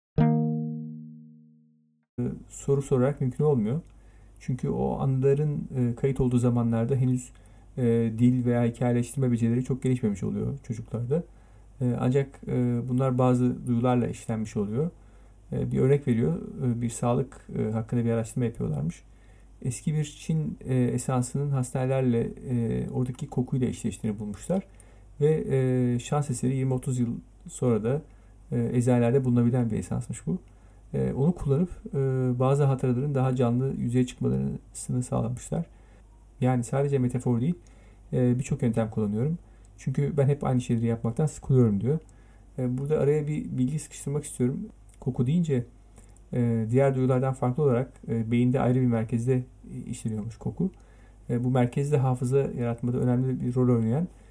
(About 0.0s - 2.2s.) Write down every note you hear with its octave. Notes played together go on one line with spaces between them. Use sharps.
D#3 A#3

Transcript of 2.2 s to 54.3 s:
soru sorarak mümkün olmuyor. Çünkü o anların e, kayıt olduğu zamanlarda henüz e, dil veya hikayeleştirme becerileri çok gelişmemiş oluyor çocuklarda. E, ancak e, bunlar bazı duyularla işlenmiş oluyor. E, bir örnek veriyor. E, bir sağlık e, hakkında bir araştırma yapıyorlarmış. Eski bir Çin e, esansının hastanelerle oradaki kokuyla eşleştiğini bulmuşlar. Ve şans eseri 20-30 yıl sonra da eczanelerde bulunabilen bir esansmış bu. Onu kullanıp bazı hataraların daha canlı yüzeye çıkmalarını sağlamışlar. Yani sadece metafor değil birçok yöntem kullanıyorum. Çünkü ben hep aynı şeyleri yapmaktan sıkılıyorum diyor. E, burada araya bir bilgi sıkıştırmak istiyorum. Koku deyince e, diğer duyulardan farklı olarak e, beyinde ayrı bir merkezde işleniyormuş koku. E, bu merkezde hafıza yaratmada önemli bir rol oynayan